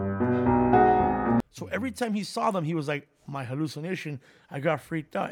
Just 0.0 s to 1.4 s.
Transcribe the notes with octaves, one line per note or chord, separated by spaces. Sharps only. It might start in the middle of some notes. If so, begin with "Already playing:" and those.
Already playing: G2
B2
B1
G#2 F#4 G#4
G#1
A#2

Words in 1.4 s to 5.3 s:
So every time he saw them, he was like, My hallucination, I got freaked out.